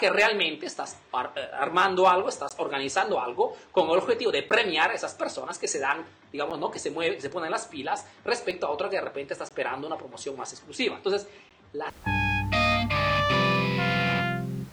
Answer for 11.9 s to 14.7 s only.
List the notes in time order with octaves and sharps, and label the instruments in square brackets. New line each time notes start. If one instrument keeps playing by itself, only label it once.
[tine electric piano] B1 G2 A5 [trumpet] G#5
[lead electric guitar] A#3 F5 [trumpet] D#5
[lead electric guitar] D3 G#3 [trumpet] D5
[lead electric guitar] F#2 B4 [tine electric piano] C3 F3 G3
[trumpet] F4